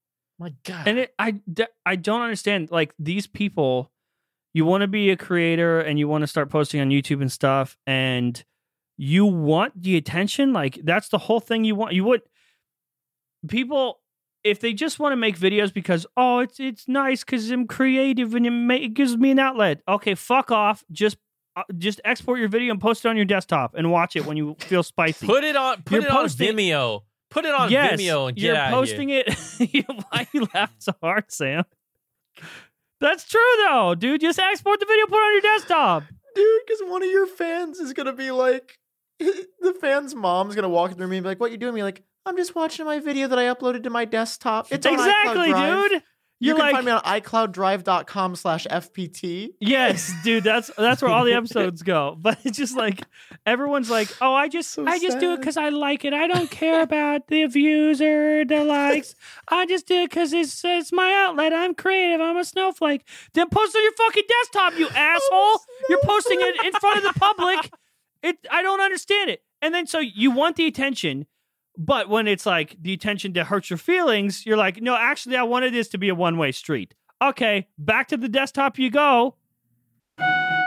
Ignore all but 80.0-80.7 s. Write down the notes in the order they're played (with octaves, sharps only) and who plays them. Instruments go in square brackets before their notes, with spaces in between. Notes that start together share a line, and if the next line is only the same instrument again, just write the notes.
[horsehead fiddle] F#5